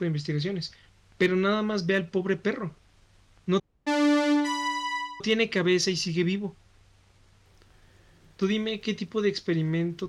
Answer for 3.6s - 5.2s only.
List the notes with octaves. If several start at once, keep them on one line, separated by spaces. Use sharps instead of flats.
D4
B5